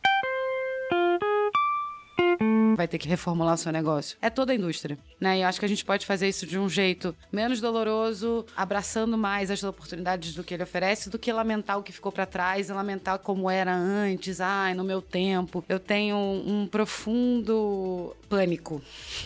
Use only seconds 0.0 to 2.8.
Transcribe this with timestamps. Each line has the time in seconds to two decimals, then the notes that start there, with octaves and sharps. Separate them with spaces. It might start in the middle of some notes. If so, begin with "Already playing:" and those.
0.05 G5
0.23 C5
0.92 F4
1.22 G#4
1.55 D6
2.19 F4
2.41 A3